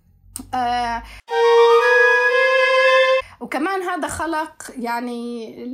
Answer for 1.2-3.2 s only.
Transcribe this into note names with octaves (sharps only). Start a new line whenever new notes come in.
A#4 G5
C#6
D6
D#6
B4 G#6
C5
A6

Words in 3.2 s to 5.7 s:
وكمان هذا خلق يعني